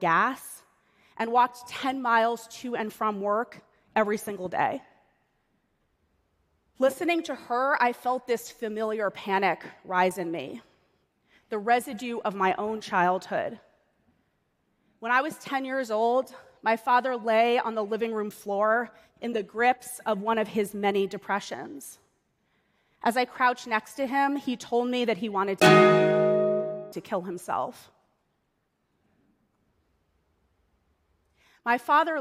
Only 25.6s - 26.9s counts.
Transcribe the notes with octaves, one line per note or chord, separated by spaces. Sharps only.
D#3 G#3 C4 F#4 D#5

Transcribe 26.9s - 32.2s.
to kill himself. My father